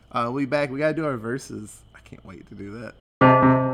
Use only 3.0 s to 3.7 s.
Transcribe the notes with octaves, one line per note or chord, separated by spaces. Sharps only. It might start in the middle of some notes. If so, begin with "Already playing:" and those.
C3 G#4 C5 D#5 A5
C3